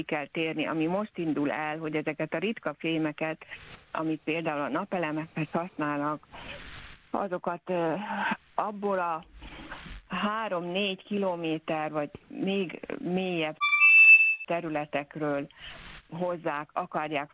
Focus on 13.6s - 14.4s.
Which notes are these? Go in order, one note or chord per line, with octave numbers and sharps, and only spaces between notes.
D6
D7
E7